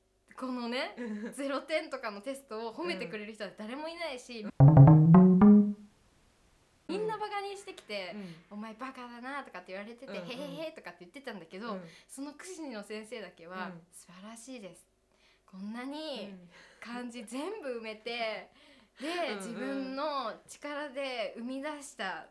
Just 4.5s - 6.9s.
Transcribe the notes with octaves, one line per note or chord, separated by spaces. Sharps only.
C#3
D#3
C#3
D#3
E3
F#3
G#3